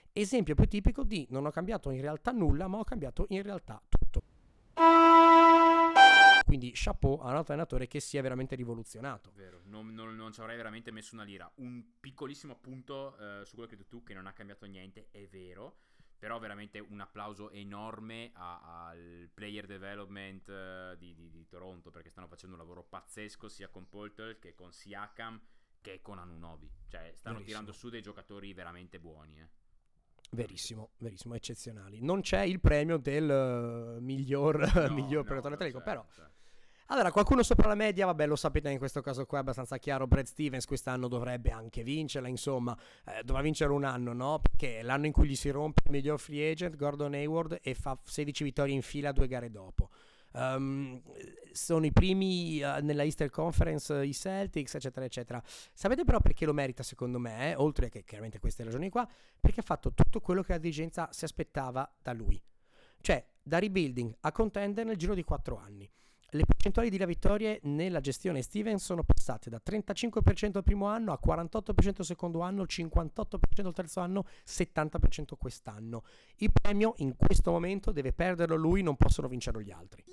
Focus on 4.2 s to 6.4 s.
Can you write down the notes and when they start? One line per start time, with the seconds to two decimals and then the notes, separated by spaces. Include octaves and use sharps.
4.79 E4
5.96 G5